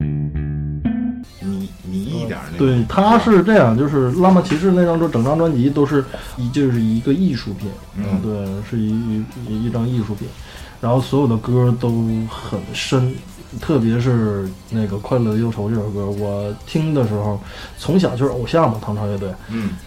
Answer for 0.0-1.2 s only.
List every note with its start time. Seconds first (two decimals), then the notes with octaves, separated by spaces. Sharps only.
0.01 D2
0.35 D2
0.85 A3 B3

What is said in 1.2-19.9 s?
迷迷一点儿那种。对，他是这样，就是《浪漫骑士》那张专整张专辑都是一就是一个艺术品，嗯对，是一一一张艺术品，然后所有的歌都很深，特别是那个《快乐的忧愁》这首歌，我听的时候从小就是偶像嘛，唐朝乐队，嗯，